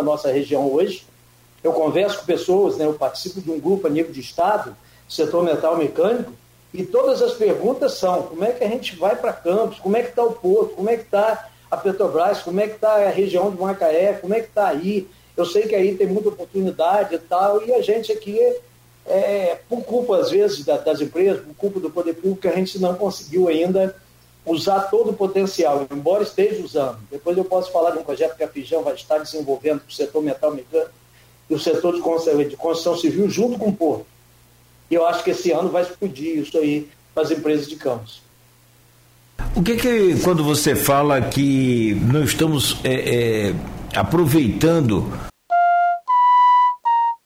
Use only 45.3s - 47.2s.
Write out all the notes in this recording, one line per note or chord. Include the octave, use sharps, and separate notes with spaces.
F5
B5
A#5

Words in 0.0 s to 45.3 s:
nossa região hoje, eu converso com pessoas, né, eu participo de um grupo a nível de Estado, setor metal mecânico, e todas as perguntas são como é que a gente vai para Campos, como é que está o Porto, como é que está a Petrobras, como é que está a região de Macaé, como é que está aí. Eu sei que aí tem muita oportunidade e tal, e a gente aqui, é, por culpa às vezes das empresas, por culpa do poder público, a gente não conseguiu ainda usar todo o potencial, embora esteja usando. Depois eu posso falar de um projeto que a Fijão vai estar desenvolvendo para o setor metal mecânico, e o setor de construção civil junto com o Porto. E eu acho que esse ano vai explodir isso aí para as empresas de campos. O que que, quando você fala que não estamos é, é, aproveitando